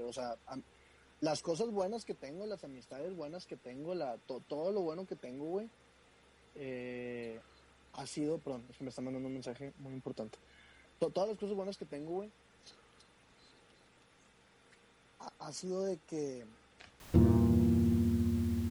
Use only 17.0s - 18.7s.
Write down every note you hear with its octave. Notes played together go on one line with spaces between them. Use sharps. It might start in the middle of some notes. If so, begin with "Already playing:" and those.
E2 G2 A#2 E3